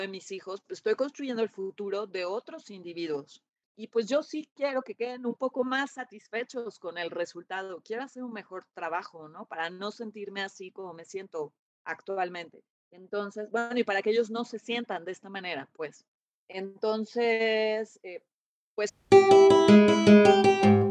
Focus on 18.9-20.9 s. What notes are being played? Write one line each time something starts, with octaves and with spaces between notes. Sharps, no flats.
G4
E4
E4
G#3
E4
G#3
G4
G4
G#2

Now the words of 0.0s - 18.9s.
de mis hijos, estoy construyendo el futuro de otros individuos. Y pues yo sí quiero que queden un poco más satisfechos con el resultado. Quiero hacer un mejor trabajo, ¿no? Para no sentirme así como me siento actualmente. Entonces, bueno, y para que ellos no se sientan de esta manera, pues. Entonces, eh, pues